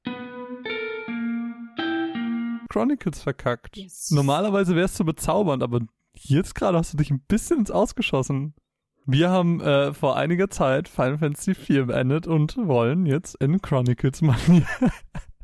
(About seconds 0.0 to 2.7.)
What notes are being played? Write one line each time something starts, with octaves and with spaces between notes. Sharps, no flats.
B3
A4 A#4
A#3
E4 G5
A#3